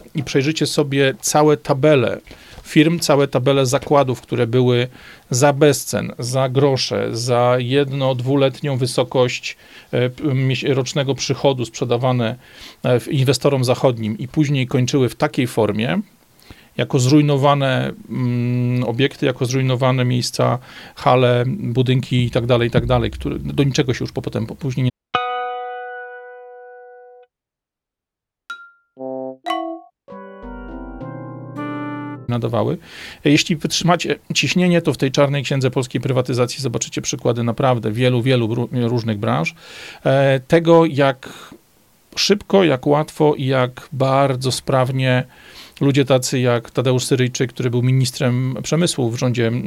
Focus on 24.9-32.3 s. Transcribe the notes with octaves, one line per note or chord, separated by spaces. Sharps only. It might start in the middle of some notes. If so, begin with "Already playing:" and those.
B4 F#5 D#6
F6
C3
E4 F5 F#5 C#6
G3 B4 C#5
F#1 B3 A#4
C4 E4
B2 D#3 C#4 C5
G3 D4 A4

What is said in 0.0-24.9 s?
i przejrzycie sobie całe tabele firm, całe tabele zakładów, które były za bezcen, za grosze, za jedno, dwuletnią wysokość e, rocznego przychodu sprzedawane e, inwestorom zachodnim i później kończyły w takiej formie, jako zrujnowane mm, obiekty, jako zrujnowane miejsca, hale, budynki i tak dalej, i tak które do niczego się już potem później nie